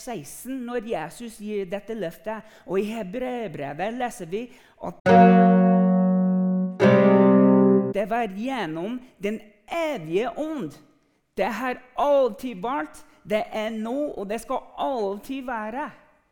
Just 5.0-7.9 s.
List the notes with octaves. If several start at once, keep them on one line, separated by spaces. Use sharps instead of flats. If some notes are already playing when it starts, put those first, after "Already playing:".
F#3 A#3
C3 G3 G#3